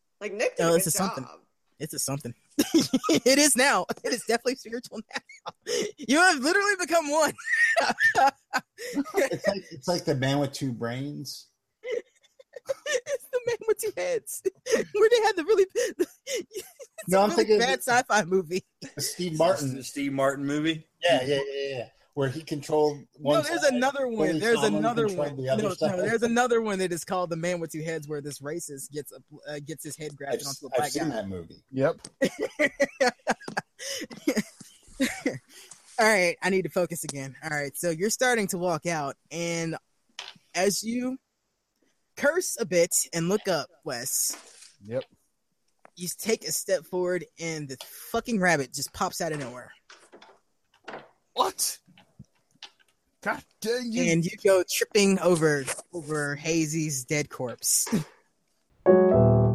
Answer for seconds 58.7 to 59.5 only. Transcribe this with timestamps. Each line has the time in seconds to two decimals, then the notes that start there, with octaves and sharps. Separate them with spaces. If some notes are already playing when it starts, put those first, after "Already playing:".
58.86 F#3 G#3 F#4 C#5
59.11 D#1 B3 E5